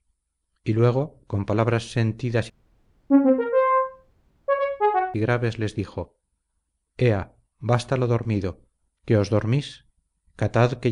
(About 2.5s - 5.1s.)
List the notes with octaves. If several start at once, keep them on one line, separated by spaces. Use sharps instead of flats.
C#4
C4
A#4
C5
C#5
C#5
G#4
F#4